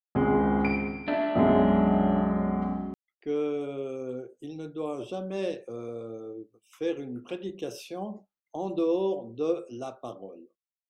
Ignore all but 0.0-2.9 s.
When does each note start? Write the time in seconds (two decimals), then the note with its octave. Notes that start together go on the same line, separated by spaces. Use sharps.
0.15 G#1 C#2 G#3
0.65 D7
1.08 D4 E5
1.35 B1 F#2 G#3